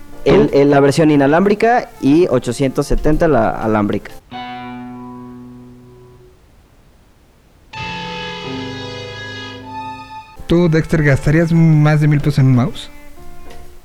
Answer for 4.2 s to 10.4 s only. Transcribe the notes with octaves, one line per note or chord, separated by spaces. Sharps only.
B2 F#5
F1 C#2 G#4 B4 A5
G#1 C3
A5 D#6